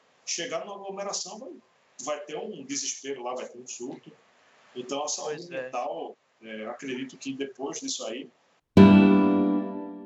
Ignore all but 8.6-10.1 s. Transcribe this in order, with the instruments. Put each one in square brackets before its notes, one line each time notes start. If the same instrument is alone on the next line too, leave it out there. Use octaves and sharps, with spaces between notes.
[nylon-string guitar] G3 A#3 B3 D4 E4 G4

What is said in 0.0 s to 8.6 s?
chegar numa aglomeração vai, vai ter um desespero lá, vai ter um surto. Então a saúde pois é. mental, é. É, acredito que depois disso aí,